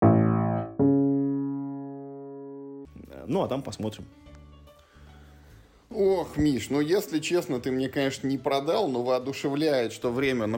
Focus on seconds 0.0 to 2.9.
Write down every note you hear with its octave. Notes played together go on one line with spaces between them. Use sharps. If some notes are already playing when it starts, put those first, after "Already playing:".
A1
C#3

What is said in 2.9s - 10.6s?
Ну, а там посмотрим. Ох, Миш, ну если честно, ты мне, конечно, не продал, но воодушевляет, что время на